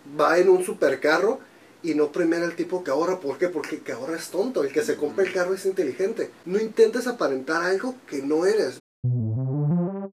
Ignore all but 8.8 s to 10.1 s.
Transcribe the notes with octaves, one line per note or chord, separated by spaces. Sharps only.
B2
A2
C3
D3
F3
G3